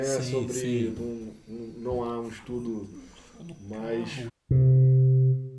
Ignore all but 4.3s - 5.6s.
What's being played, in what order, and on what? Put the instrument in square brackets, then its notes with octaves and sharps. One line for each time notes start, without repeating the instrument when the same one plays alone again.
[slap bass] C3